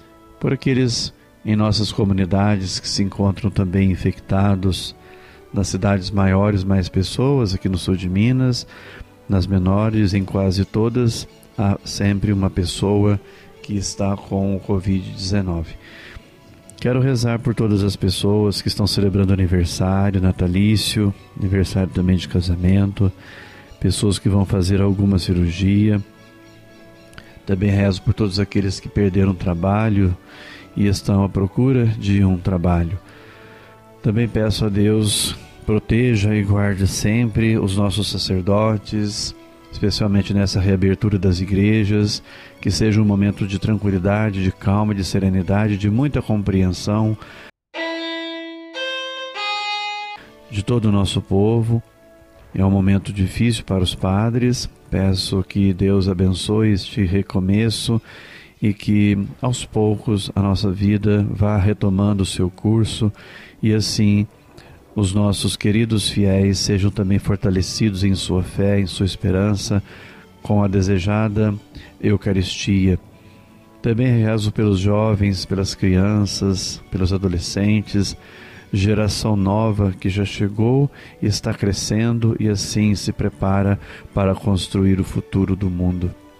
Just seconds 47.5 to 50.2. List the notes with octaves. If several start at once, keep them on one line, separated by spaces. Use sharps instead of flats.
E4
C5
G#4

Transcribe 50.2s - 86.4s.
de todo o nosso povo. É um momento difícil para os padres. Peço que Deus abençoe este recomeço e que aos poucos a nossa vida vá retomando o seu curso e assim os nossos queridos fiéis sejam também fortalecidos em sua fé, em sua esperança, com a desejada Eucaristia. Também rezo pelos jovens, pelas crianças, pelos adolescentes, geração nova que já chegou e está crescendo e assim se prepara para construir o futuro do mundo.